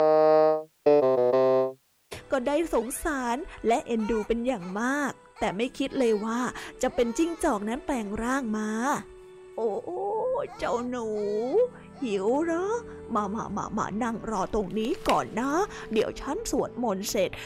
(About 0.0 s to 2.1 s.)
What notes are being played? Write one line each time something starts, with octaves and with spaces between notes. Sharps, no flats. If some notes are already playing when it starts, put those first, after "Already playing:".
Already playing: D#3
D3
C3
B2
C3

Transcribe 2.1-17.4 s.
ก็ได้สงสารและเอ็นดูเป็นอย่างมาก แต่ไม่คิดเลยว่าจะเป็นจิ้งจอกนั้นแปลงร่างมาโอ้เจ้าหนูหิวเหรอมามามามานั่งรอตรงนี้ก่อนนะเดี๋ยวฉันสวดมนต์เสร็จ